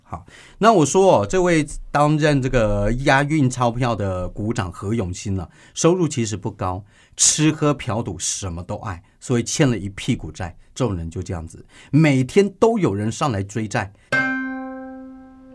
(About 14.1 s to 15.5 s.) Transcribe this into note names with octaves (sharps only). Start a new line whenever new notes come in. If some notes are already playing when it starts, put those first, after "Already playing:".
C4 G5